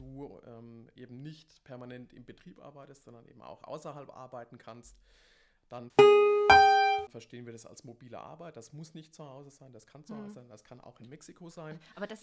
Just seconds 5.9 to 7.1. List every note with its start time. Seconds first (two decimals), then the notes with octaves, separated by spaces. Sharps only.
5.99 G#4
6.50 G5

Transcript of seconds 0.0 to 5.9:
du ähm, eben nicht permanent im Betrieb arbeitest, sondern eben auch außerhalb arbeiten kannst, dann